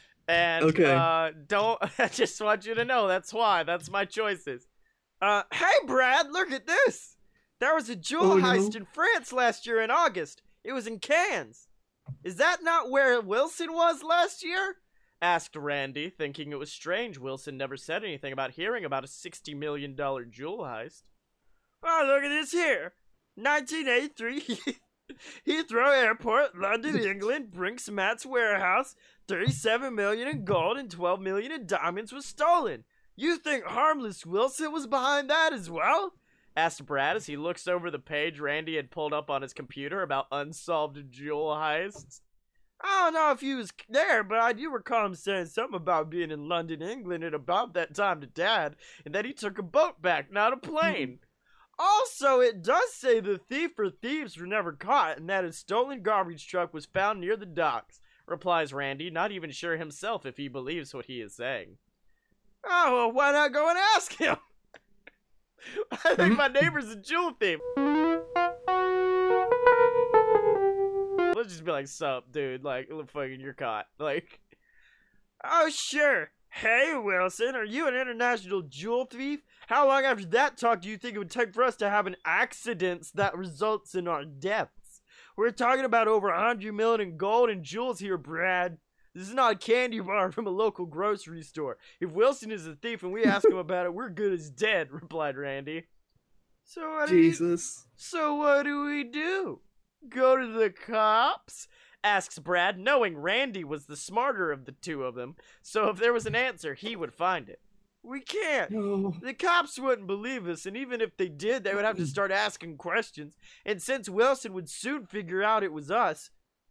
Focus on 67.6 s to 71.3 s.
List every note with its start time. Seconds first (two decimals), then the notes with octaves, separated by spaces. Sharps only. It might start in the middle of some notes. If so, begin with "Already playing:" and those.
Already playing: B4
67.77 C#4
67.86 D4
67.95 D#4
68.04 E4
68.36 F4
68.68 F#4
69.30 A#4
69.52 B4
69.67 B4
69.72 A#4
70.14 A4
70.35 G#4
70.55 G4
71.18 F4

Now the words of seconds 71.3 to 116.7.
Let's just be like, sup, dude. Like, look, fucking, you're caught. Like, oh, sure. Hey, Wilson, are you an international jewel thief? How long after that talk do you think it would take for us to have an accident that results in our deaths? We're talking about over a hundred million in gold and jewels here, Brad. This is not a candy bar from a local grocery store. If Wilson is a thief and we ask him about it, we're good as dead, replied Randy. So what do you Jesus. so what do we do? Go to the cops? Asks Brad, knowing Randy was the smarter of the two of them, so if there was an answer, he would find it. We can't. No. The cops wouldn't believe us, and even if they did, they would have to mm. start asking questions. And since Wilson would soon figure out it was us,